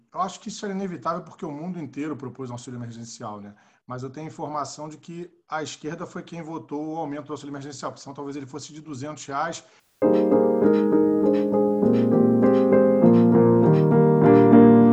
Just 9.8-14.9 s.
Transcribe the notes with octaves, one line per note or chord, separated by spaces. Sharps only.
G3 A#3 D#4 G#4 C5
G3 A#3 D#4 G#4 C5
G#3 D#4 A#4
G#3 D#4 A#4
G#3 D4 G#4 C5
G#3 D4 G#4 C5
A#2 G#3 C4 G4 A#4
A#2 G#3 C4 G4 A#4
G#3 C4 G4 C5
G#3 C4 G4 C5
A#2 F3 A#3
A#2 F3 A#3
D#3 G3 A#3
D#3 G3 A#3
A#2 G3 A#3 D4
A#2 G3 A#3 D4